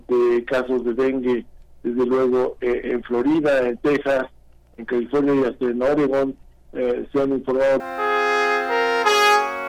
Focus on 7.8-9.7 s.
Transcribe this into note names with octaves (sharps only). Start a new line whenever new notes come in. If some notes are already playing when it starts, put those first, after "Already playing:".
Already playing: C4 F4
G#4
A#4
A#3 C#4 F#4 G#4